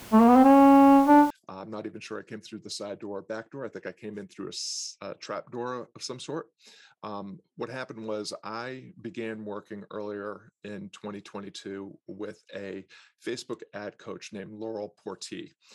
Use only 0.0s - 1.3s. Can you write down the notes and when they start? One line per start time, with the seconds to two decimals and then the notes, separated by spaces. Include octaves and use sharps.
0.13 A3
0.21 A#3
0.28 B3
0.36 C4
0.44 C#4
1.07 D4